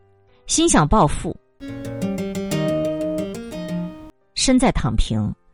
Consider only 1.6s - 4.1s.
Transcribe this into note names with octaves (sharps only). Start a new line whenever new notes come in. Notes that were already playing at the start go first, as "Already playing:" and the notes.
Already playing: C#4 C#5
A#2
A#2
G3
G3
G3
D#3 D#4 D#5
D#2
D#3
F2
G3
A#3
F3 D#4 D#5
F3